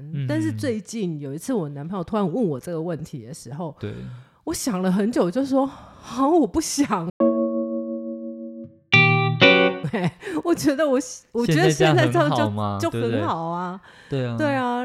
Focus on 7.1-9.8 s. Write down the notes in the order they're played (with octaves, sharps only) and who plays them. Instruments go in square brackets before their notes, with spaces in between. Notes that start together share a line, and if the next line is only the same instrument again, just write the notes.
[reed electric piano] A#3 E4 C#5
[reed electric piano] A#2 D#3 [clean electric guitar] G4
[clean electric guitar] F#3 F#4 G4 [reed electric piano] C#4 B4 C#5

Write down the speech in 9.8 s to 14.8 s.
哎， 我觉得我，我觉得现在这样就就很好啊。对啊，对啊。